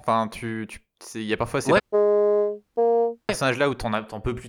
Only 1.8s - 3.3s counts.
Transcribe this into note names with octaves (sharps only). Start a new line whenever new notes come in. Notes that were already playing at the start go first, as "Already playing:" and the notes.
G#3
A#3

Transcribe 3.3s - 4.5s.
personnages-là où t'en as- t'en peux plus.